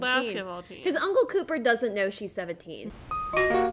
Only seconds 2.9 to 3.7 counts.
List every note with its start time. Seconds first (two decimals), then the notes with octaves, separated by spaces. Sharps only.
3.11 D#6
3.33 F4 F#4 D#5 A#6
3.50 A#3 F#4 G4 F5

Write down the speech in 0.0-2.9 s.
basketball team. Because Uncle Cooper doesn't know she's 17.